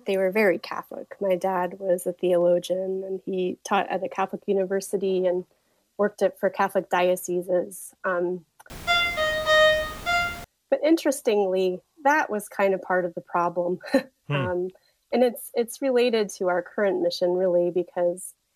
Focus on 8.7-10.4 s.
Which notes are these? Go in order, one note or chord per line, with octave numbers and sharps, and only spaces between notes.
F5
D#5
D#5
F5